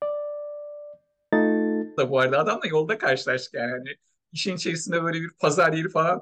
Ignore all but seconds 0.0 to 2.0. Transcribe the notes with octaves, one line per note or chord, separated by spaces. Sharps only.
D5
A3 D#4 F4 A4 A6